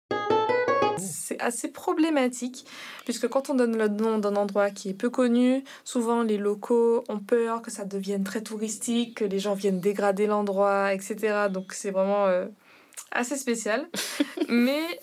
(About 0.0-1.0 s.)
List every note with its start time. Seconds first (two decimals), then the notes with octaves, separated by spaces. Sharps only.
0.11 G#4
0.30 A4
0.49 B4
0.68 C#5
0.82 G#4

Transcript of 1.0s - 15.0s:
c'est assez problématique, puisque quand on donne le nom d'un endroit qui est peu connu, souvent les locaux ont peur que ça devienne très touristique, que les gens viennent dégrader l'endroit, etc. Donc c'est vraiment euh, assez spécial. Mais